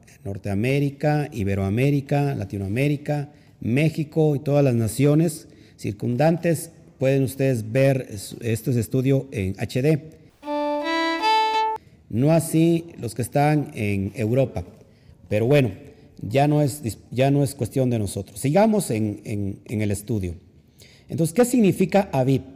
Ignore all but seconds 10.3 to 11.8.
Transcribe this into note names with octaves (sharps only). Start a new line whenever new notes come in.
D4
E4
A4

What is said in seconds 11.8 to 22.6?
No así los que están en Europa. Pero bueno, ya no es, ya no es cuestión de nosotros. Sigamos en el estudio. Entonces, ¿qué significa Aviv?